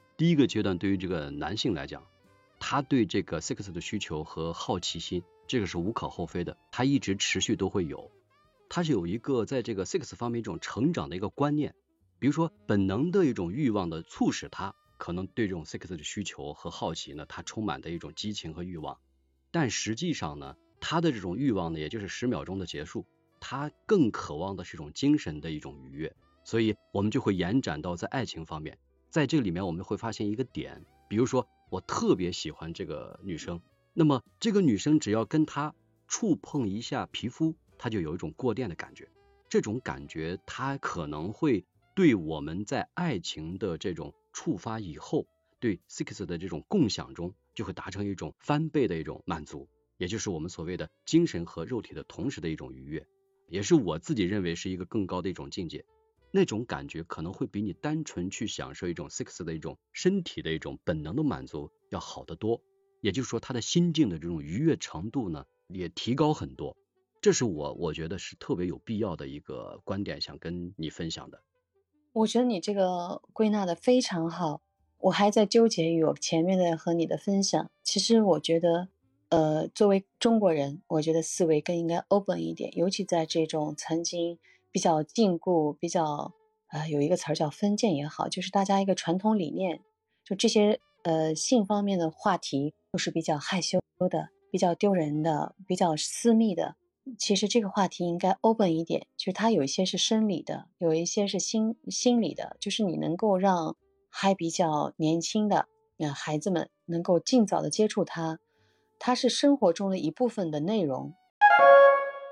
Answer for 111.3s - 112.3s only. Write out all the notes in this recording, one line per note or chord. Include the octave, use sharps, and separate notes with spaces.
G#5
F5
C#5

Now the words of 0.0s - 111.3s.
第一个阶段对于这个男性来讲，他对这个 sex 的需求和好奇心，这个是无可厚非的，他一直持续都会有。他是有一个在这个 sex 方面一种成长的一个观念，比如说本能的一种欲望的促使他可能对这种 sex 的需求和好奇呢，他充满的一种激情和欲望，但实际上呢。他的这种欲望呢，也就是十秒钟的结束，他更渴望的是一种精神的一种愉悦，所以我们就会延展到在爱情方面，在这里面我们会发现一个点，比如说我特别喜欢这个女生，那么这个女生只要跟她触碰一下皮肤，她就有一种过电的感觉，这种感觉她可能会对我们在爱情的这种触发以后，对 sex 的这种共享中，就会达成一种翻倍的一种满足。也就是我们所谓的精神和肉体的同时的一种愉悦，也是我自己认为是一个更高的一种境界。那种感觉可能会比你单纯去享受一种 sex 的一种身体的一种本能的满足要好得多。也就是说，他的心境的这种愉悦程度呢，也提高很多。这是我我觉得是特别有必要的一个观点，想跟你分享的。我觉得你这个归纳的非常好，我还在纠结于我前面的和你的分享。其实我觉得。呃，作为中国人，我觉得思维更应该 open 一点，尤其在这种曾经 比较禁锢、比较呃有一个词儿叫封建也好，就是大家一个传统理念，就这些呃性方面的话题都是比较害羞的、比较丢人的、比较私密的。其实这个话题应该 open 一点，就是它有一些是生理的，有一些是心心理的，就是你能够让 还比较年轻的那孩子们能够尽早的接触它。它是生活中的一部分的内容，